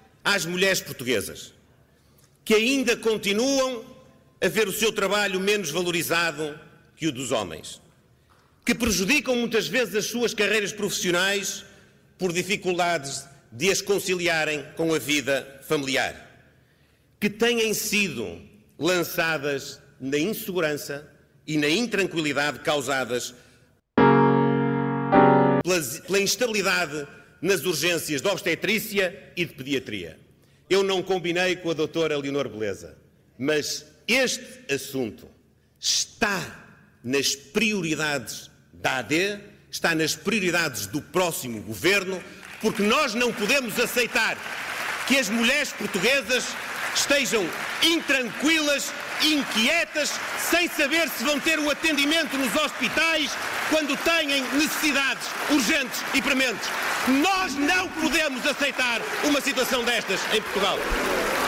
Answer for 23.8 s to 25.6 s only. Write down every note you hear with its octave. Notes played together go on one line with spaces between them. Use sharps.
C#3 F#3 A#3
C#3 F#3 B3 D4 G4